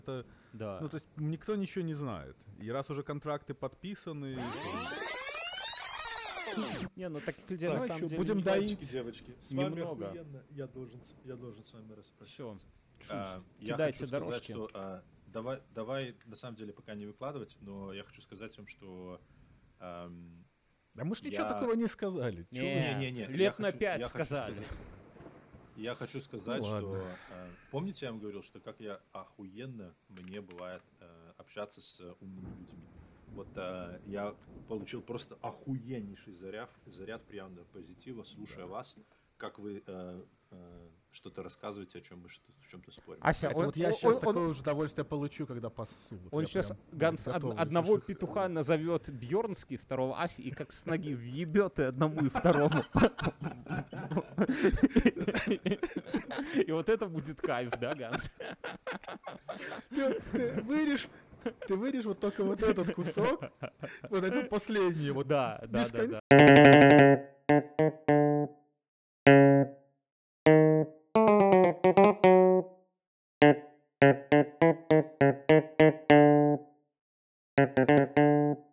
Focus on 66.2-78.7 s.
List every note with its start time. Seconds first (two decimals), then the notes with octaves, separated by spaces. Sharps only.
66.31 C#3
66.39 D3
66.47 C#3
66.56 D3
66.65 C#3
66.73 D3
66.81 C#3
66.90 D3
66.99 C#3
67.49 D3
67.79 D#3
68.08 D3
69.27 C#3
70.46 D#3
71.15 A3
71.28 G#3
71.40 G3
71.52 F#3
71.64 F3
71.84 F#3
71.97 G3
72.04 G#3
72.24 F#3
73.42 D3
74.02 C#3
74.32 D3
74.62 E3
74.91 D#3
75.21 C#3
75.49 D#3
75.80 D#3
76.10 D3
77.58 C#3
77.77 C3
77.89 D3
77.97 C#3
78.17 D3